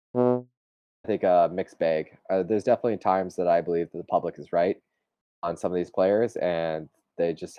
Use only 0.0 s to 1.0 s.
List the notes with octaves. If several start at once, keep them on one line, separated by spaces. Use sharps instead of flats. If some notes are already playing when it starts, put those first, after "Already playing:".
B2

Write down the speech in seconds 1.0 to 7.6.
think a mixed bag. Uh, there's definitely times that I believe that the public is right on some of these players, and they just